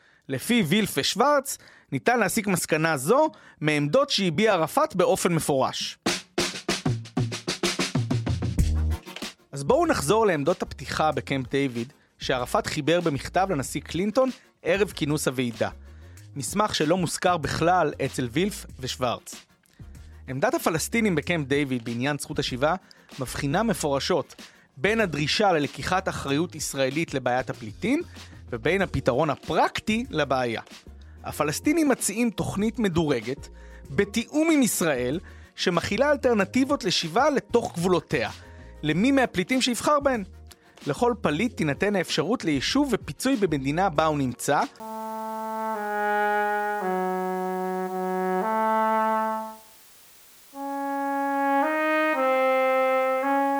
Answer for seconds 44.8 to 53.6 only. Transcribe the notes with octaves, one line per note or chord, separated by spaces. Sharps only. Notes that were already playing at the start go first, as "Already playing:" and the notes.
Already playing: A3
G#3
F#3
F#3
A3
C#4
D#4
C4
C#4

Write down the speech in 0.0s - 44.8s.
לפי וילף ושוורץ, ניתן להסיק מסקנה זו מעמדות שהביע ערפאת באופן מפורש. אז בואו נחזור לעמדות הפתיחה בקמפ דיוויד, שערפאת חיבר במכתב לנשיא קלינטון ערב כינוס הוועידה. מסמך שלא מוזכר בכלל אצל וילף ושוורץ. עמדת הפלסטינים בקמפ דיוויד בעניין זכות השיבה מבחינה מפורשות בין הדרישה ללקיחת אחריות ישראלית לבעיית הפליטים ובין הפתרון הפרקטי לבעיה. הפלסטינים מציעים תוכנית מדורגת, בתיאום עם ישראל, שמכילה אלטרנטיבות לשיבה לתוך גבולותיה, למי מהפליטים שיבחר בהן. לכל פליט תינתן האפשרות ליישוב ופיצוי במדינה בה הוא נמצא,